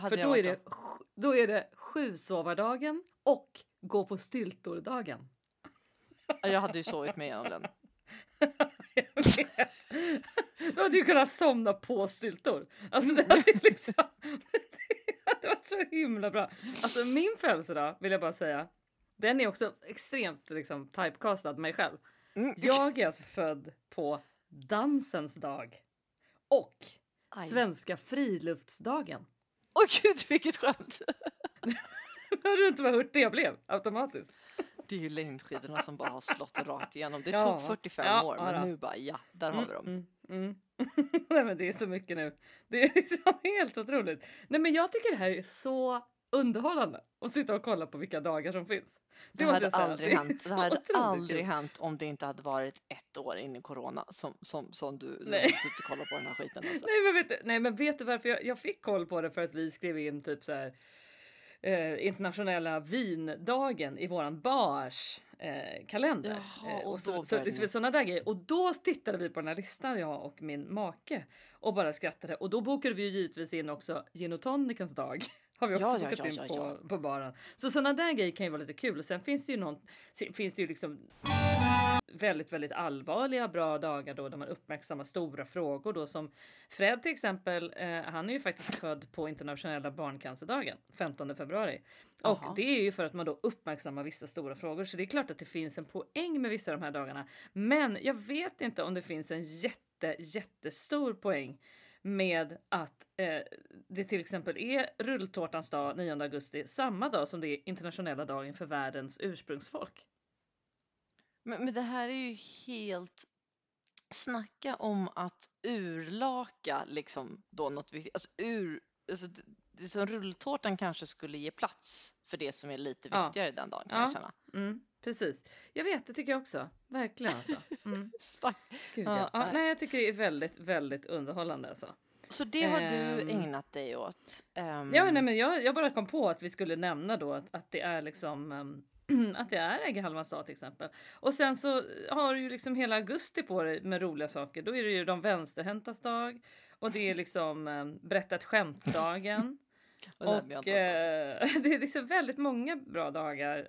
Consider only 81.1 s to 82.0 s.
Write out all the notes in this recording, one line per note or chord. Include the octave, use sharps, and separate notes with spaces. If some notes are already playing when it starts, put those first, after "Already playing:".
F#1 G#2 C#4 D4 G5
G#3 B3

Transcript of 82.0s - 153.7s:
väldigt, väldigt allvarliga bra dagar då där man uppmärksammar stora frågor då som Fred till exempel. Eh, han är ju faktiskt född på internationella barncancerdagen 15 februari och Jaha. det är ju för att man då uppmärksammar vissa stora frågor. Så det är klart att det finns en poäng med vissa av de här dagarna. Men jag vet inte om det finns en jätte, jättestor poäng med att eh, det till exempel är rulltårtans dag 9 augusti samma dag som det är internationella dagen för världens ursprungsfolk. Men, men det här är ju helt... Snacka om att urlaka liksom då något viktigt. Alltså ur... Alltså, det, det som rulltårtan kanske skulle ge plats för det som är lite Ja. viktigare den dagen kan Ja. jag känna. Mm, precis. Jag vet, det tycker jag också. Verkligen alltså. Mm, gud, Ja, ja. Nej. jag tycker det är väldigt, väldigt underhållande alltså. Så det har Ehm. du ägnat dig åt? Ehm, Ja, nej, men jag, jag bara kom på att vi skulle nämna då att, att det är liksom ehm, att det är ägghalvans dag till exempel. Och sen så har du ju liksom hela augusti på dig med roliga saker. Då är det ju de vänsterhäntas dag och det är liksom um, berätta ett skämt-dagen. Och och eh, det är liksom väldigt många bra dagar